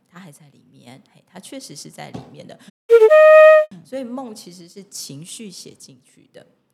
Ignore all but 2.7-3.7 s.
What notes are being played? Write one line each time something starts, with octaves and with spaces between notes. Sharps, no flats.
A#4
A4
D#5